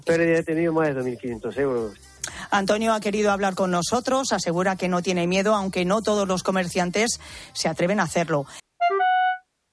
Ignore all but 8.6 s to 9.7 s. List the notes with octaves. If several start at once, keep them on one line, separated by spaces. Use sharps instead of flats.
F5
G4
F#5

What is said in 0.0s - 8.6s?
Pero ya he tenido más de 2500 euros. Antonio ha querido hablar con nosotros, asegura que no tiene miedo, aunque no todos los comerciantes se atreven a hacerlo.